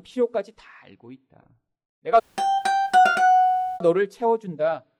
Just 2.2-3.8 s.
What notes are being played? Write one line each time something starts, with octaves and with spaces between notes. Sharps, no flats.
G5
G5
F#5
F5
F#5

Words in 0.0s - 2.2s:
필요까지 다 알고 있다. 내가